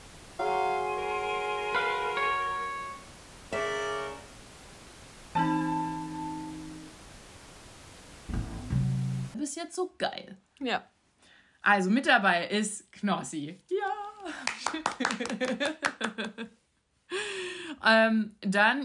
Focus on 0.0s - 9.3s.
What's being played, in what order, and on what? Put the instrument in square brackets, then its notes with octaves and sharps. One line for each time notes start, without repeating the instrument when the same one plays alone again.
[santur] F#3 [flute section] G#4 C6 [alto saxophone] F5
[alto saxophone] A#4
[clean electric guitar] B4 F5
C#5
[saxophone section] C#3 [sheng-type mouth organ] A#4 [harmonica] D5 [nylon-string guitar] E5
[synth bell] E3 C4 D#4 [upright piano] A5
[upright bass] A1 B3
C3 F#3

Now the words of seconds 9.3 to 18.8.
bis jetzt so geil. Ja. Also mit dabei ist Knossi. Ja. ähm, dann